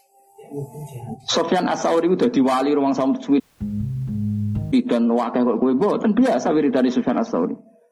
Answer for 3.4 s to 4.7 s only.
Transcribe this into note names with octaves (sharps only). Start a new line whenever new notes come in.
G#2
C3
G#2
D#3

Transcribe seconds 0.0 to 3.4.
Sofyan As-Sauri udah diwali ruang samut